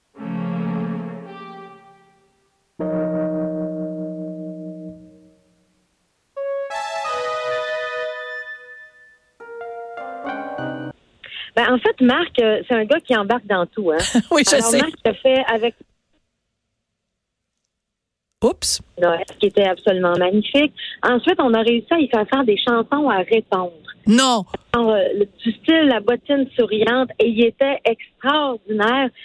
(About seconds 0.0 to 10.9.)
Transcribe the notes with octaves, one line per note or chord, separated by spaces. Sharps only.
C#3 F3 A3 A#3 C#4
G4
F3 F#3 D#4 A#4 C#5 D#5
C#5
E5 G#5 A5
B4 D#5 D#6
A6
A#4
F5
C4 B4 D5 F5
D3 G#3 C#4 F#5 G5 C#6
C3 D#4 F#6